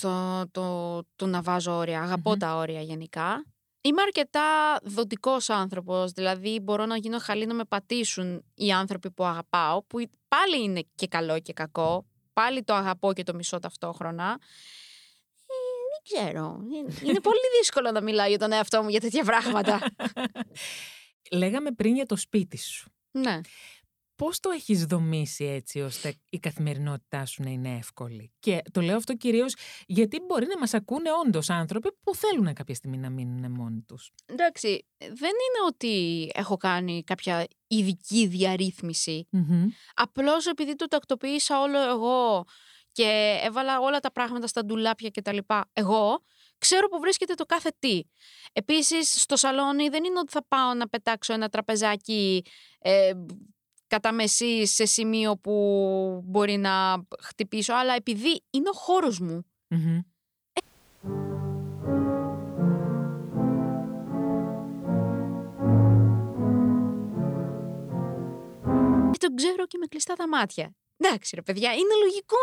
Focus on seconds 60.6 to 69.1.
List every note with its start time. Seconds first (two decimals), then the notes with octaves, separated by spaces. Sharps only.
61.04 G2 D3 G3
61.81 G2 D#3 G#3 C#4
62.57 D3 F3 A#3
63.32 C3 E3 A3 C4
64.08 C#3 F3 A3 C#4
64.84 A2 F3 A#3 C#4
65.60 A2 F#3 A#3 C#4
66.36 G#2 E3 G#3 B3
67.12 C#3 F3 A3
67.88 C3 F3 A#3
68.64 E2 C3 E3 G#3 C4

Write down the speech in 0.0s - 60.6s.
το, το, το να βάζω όρια. Αγαπώ τα όρια γενικά. Είμαι αρκετά δοτικός άνθρωπος, δηλαδή μπορώ να γίνω χαλή να με πατήσουν οι άνθρωποι που αγαπάω, που πάλι είναι και καλό και κακό πάλι το αγαπώ και το μισώ ταυτόχρονα. Ε, δεν ξέρω. Είναι πολύ δύσκολο να μιλάω για τον εαυτό μου για τέτοια πράγματα. Λέγαμε πριν για το σπίτι σου. Ναι. Πώς το έχεις δομήσει έτσι ώστε η καθημερινότητά σου να είναι εύκολη; Και το λέω αυτό κυρίως γιατί μπορεί να μας ακούνε όντως άνθρωποι που θέλουν κάποια στιγμή να μείνουν μόνοι τους. Εντάξει, δεν είναι ότι έχω κάνει κάποια ειδική διαρρύθμιση. Mm-hmm. Απλώς επειδή το τακτοποίησα όλο εγώ και έβαλα όλα τα πράγματα στα ντουλάπια και τα λοιπά εγώ, ξέρω που βρίσκεται το κάθε τι. Επίσης στο σαλόνι δεν είναι ότι θα πάω να πετάξω ένα τραπεζάκι ε, κατά μεσή σε σημείο που μπορεί να χτυπήσω, αλλά επειδή είναι ο χώρος μου, Mm-hmm. ε,